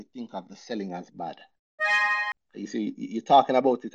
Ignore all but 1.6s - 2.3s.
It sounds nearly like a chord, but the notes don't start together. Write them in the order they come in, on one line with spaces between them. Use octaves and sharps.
D#5 G#5 C6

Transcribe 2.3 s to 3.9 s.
You see, you're talking about it.